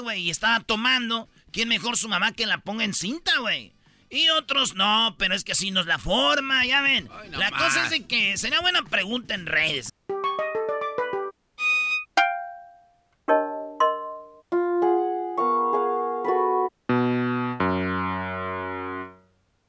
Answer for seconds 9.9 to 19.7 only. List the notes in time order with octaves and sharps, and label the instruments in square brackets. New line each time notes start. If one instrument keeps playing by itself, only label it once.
[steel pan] G4
C#6
D#5
A4
D5
D6
B4
G4
[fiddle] D#6
[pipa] F5 G5
[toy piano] D4 G4 A#4 C#5 D#5 A5
A#4 D#5 C6
[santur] F4
G#4 F#5
B3 A#4 F5 C#6
G#4 F5 F#5
F#4 A4 B4
[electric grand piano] B2
F#2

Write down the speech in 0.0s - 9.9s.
güey, y estaba tomando. ¿Quién mejor su mamá que la ponga en cinta, güey? Y otros, no, pero es que así nos la forma, ya ven. la cosa es de que sería buena pregunta en redes,